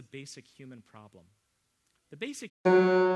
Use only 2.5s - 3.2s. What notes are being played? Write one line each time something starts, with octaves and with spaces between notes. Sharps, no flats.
F#3